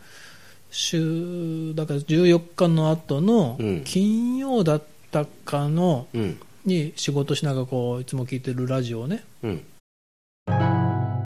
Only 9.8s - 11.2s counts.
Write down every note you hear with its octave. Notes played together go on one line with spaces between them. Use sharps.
G#2 C3 F3 G#5
E4 F#5 B5
B2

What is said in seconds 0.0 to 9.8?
週だから14日の後のうん金曜だったかのうん。に仕事しながらこういつも聞いてるラジオをねうん。